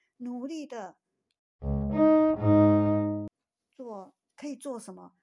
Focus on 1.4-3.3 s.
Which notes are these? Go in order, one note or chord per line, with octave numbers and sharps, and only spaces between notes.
C#2
D#4
G#2 D#4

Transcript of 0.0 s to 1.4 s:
努力的